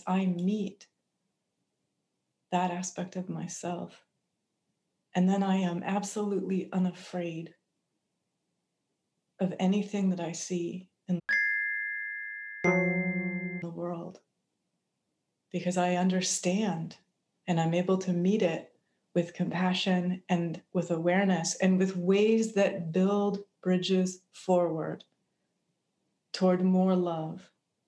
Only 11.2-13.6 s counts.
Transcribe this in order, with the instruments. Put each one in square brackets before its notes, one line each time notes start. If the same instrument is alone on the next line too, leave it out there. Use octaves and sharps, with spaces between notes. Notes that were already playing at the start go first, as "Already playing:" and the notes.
[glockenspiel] G#6 A6 C7
[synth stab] F3 F#3 [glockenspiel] C7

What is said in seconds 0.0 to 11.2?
I meet that aspect of myself. And then I am absolutely unafraid of anything that I see in